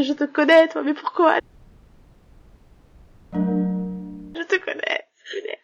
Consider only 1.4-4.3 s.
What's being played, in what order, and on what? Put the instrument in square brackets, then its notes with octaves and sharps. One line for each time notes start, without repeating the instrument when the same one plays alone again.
[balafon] F#3 A3 D4 A#4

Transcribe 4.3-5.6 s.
Je te connais.